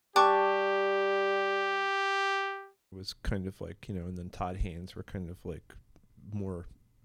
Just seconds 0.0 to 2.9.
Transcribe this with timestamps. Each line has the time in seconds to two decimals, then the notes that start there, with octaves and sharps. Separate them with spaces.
0.16 G3 G4 G5 A5 C#6 D6 F#6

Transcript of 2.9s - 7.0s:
was kind of like, you know, and then Todd Haynes were kind of like more,